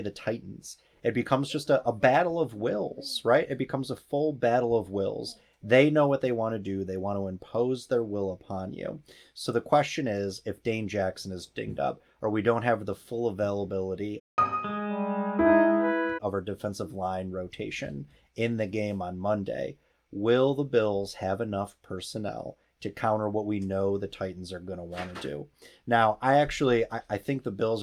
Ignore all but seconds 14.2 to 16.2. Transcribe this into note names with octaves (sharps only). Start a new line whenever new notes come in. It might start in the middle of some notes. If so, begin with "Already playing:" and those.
D#6
G#3
G3
D#4 E4
B4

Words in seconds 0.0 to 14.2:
the Titans, it becomes just a, a battle of wills, right? It becomes a full battle of wills. They know what they want to do. They want to impose their will upon you. So the question is if Dane Jackson is dinged up or we don't have the full availability